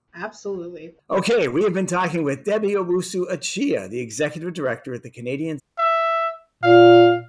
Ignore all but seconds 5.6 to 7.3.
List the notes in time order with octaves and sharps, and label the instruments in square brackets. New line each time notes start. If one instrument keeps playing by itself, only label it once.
[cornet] E5
[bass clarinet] A#2 [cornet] F5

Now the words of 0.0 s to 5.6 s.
Absolutely. Okay, we have been talking with Debbie Owusu Akyeeah, the executive director at the Canadian